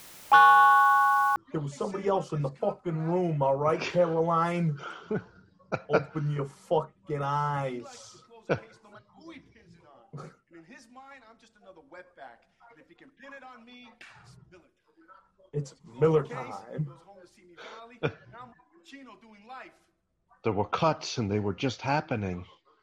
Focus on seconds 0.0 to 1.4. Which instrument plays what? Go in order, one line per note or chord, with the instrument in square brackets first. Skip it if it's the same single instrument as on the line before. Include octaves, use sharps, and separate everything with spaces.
[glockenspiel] G#5 C#6 F#6